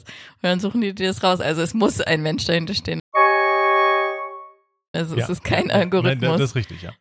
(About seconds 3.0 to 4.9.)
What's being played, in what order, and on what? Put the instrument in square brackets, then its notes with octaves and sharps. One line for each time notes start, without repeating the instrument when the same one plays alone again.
[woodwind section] G4 C#5 D#5 G#5 C#6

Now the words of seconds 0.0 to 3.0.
Und dann suchen die dir das raus. Also es muss ein Mensch dahinter stehen.